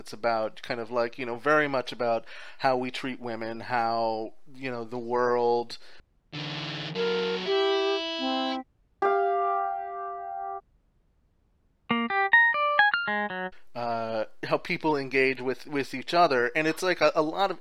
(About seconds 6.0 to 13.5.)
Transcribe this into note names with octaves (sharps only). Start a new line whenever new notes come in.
D3 E3
F#3 A4 A#4
E4 G4
C4
G4 F5
A#3
G4
A#5
D5
G#5
F6
G#3
F#3